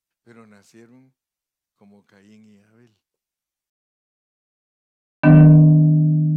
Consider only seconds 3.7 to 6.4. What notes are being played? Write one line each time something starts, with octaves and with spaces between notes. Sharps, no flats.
D#3 F#3 B3 D4